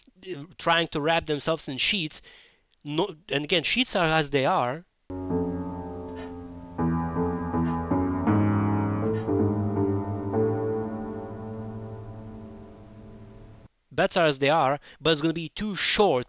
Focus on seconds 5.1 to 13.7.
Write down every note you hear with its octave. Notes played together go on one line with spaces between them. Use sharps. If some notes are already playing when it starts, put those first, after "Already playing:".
Already playing: F#2
F2
E2
F2
E2
F#2
G#2
A2
G2
G#2
G2
A2